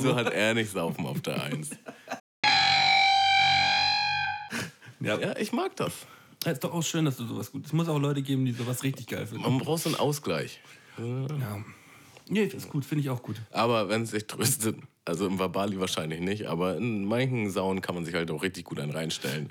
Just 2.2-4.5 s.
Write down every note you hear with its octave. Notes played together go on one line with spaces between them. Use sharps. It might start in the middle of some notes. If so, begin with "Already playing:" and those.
G5 G#5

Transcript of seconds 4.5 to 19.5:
Ja. Ja, ich mag das. Ja, ist doch auch schön, dass du sowas gut. Es muss auch Leute geben, die sowas richtig geil finden. Man braucht so einen Ausgleich. Ja. Nee, das ist gut, finde ich auch gut. Aber wenn es sich tröstet, also im Verbali wahrscheinlich nicht, aber in manchen Saunen kann man sich halt auch richtig gut einen reinstellen.